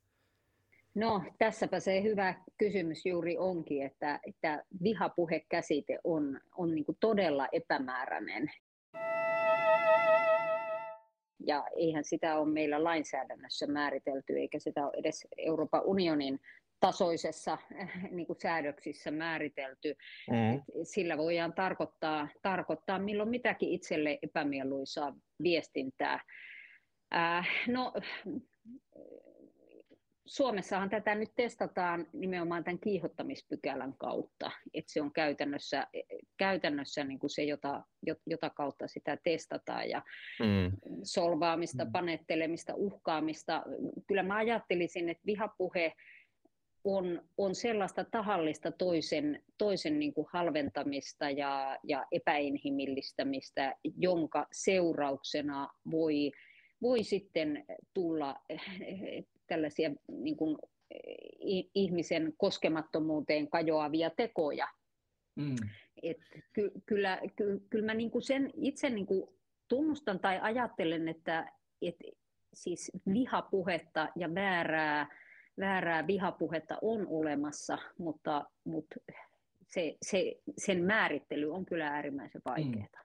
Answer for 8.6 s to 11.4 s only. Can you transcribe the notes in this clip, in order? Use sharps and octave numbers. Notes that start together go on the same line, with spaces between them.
E5 A5